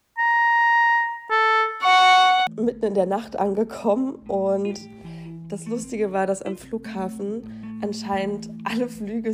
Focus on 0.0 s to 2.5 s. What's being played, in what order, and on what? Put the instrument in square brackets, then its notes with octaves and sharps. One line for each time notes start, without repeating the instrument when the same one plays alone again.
[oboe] A#5
A4
[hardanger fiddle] F#5 [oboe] C#6